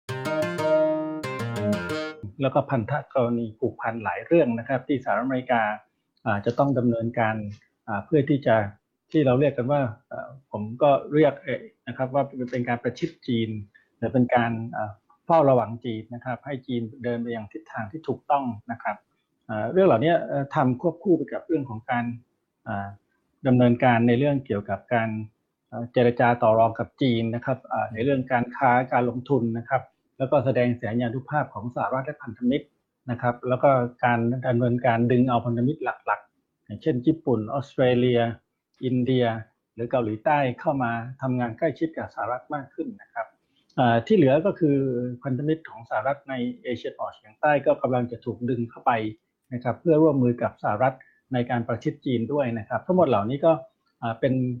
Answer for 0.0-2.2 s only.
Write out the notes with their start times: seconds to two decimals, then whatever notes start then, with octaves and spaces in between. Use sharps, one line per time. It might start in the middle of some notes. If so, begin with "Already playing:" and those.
0.09 C3
0.25 D#3 D#4
0.42 F3 F4
0.58 D#3 D#4
1.23 C3 C4
1.39 A#2 A#3
1.56 G#2 G#3
1.73 F2 F3
1.89 D#3